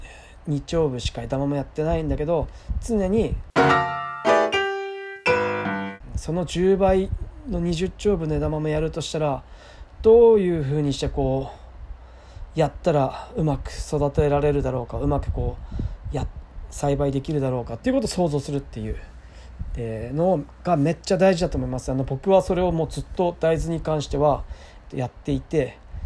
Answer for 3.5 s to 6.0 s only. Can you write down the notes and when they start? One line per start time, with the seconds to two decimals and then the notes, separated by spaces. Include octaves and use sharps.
3.56 F1 D2 C#3 F#4 A#4
3.69 F5 A5 D6 E6 F6 A#6
4.25 A3 E4 G4 G#4 B4 D5
4.52 G4 D7 F7
5.26 G#1 B4 D7 E7
5.65 G2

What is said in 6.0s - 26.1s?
その10倍 の20丁部の枝豆やるとしたら どういうふうにしてこうやったらうまく育てられるだろうかうまくこうや栽培できるだろうかっていうことを想像するっていうえーのがめっちゃ大事だと思います。あの僕はそれをもうずっと大豆に関してはやっていて